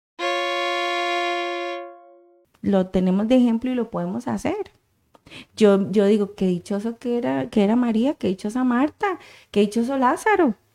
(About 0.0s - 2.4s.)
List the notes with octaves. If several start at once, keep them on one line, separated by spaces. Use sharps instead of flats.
F4 C#5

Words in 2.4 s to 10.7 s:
lo tenemos de ejemplo y lo podemos hacer. Yo, yo digo, qué dichoso que era, que era María, qué dichosa Marta, qué dichoso Lázaro.